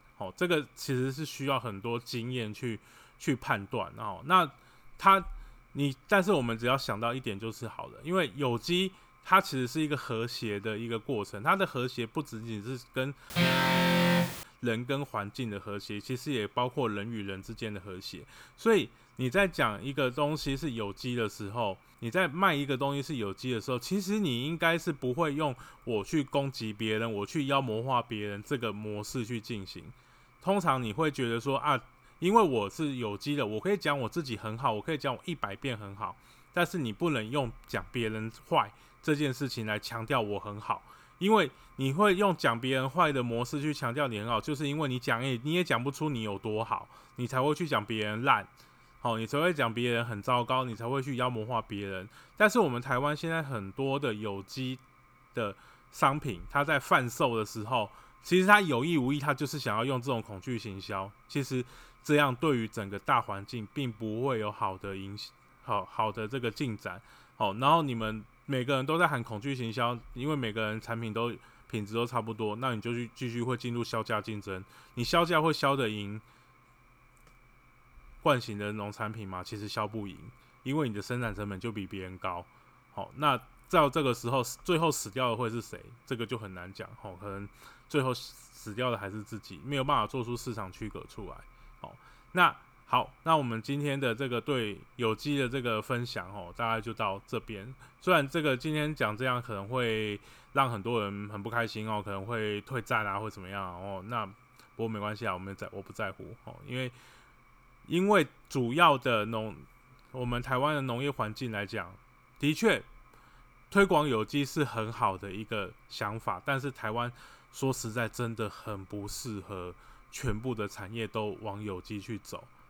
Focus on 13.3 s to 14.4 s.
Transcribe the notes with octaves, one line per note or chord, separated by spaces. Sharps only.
C3 F3